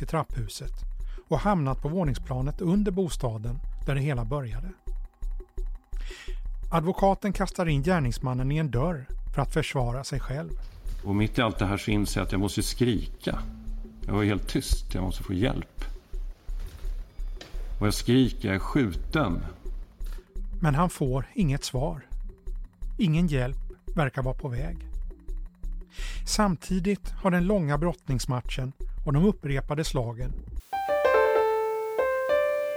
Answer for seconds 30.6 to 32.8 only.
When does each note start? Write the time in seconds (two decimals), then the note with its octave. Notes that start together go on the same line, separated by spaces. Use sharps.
30.73 G5
30.89 D5
31.05 C5
31.14 A4
31.25 C5
31.35 A4
31.98 C5
32.29 D5